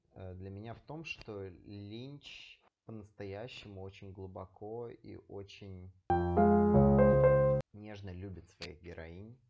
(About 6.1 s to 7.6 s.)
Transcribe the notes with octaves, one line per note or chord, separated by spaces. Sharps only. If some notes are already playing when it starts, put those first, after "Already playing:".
Already playing: F2 G5
G#3 F5
C#2 C#5
C5
C#2
C5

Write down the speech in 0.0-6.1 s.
э, для меня в том, что Линч по-настоящему очень глубоко и очень